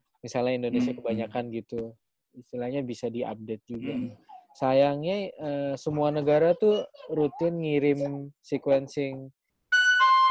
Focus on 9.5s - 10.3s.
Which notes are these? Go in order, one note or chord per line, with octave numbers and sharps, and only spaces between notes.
F#6
C6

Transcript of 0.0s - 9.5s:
misalnya Indonesia Hmm. kebanyakan gitu. Istilahnya bisa diupdate juga. Hmm. Sayangnya eh, semua negara tuh rutin ngirim sequencing